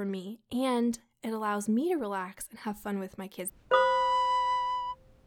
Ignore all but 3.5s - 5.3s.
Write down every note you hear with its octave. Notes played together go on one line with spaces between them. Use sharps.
C5 B5 D#6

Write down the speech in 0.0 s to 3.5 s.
me and it allows me to relax and have fun with my kids.